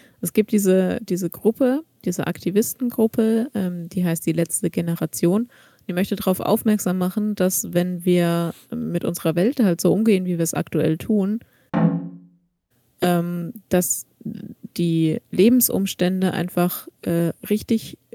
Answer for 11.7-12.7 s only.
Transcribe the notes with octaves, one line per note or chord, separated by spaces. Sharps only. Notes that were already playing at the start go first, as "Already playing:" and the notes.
E3 F3 G#3 A3 C4 C#4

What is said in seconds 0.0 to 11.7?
Es gibt diese, diese Gruppe, diese Aktivistengruppe, ähm, die heißt die letzte Generation Die möchte darauf aufmerksam machen, dass wenn wir mit unserer Welt halt so umgehen, wie wir es aktuell tun,